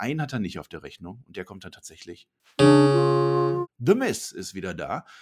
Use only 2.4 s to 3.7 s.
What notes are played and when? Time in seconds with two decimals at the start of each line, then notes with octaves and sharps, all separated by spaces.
2.59 C#3 D4
2.93 F4